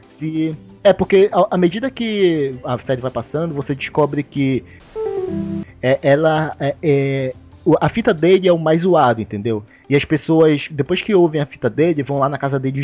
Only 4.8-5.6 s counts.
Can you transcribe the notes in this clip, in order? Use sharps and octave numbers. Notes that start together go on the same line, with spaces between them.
A4
G4
F#4
F#2 E3 G3 E4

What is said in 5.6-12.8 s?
é, ela. É, é- o- a fita dele é o mais zoado, entendeu? E as pessoas, depois que ouvem a fita dele, vão lá na casa dele e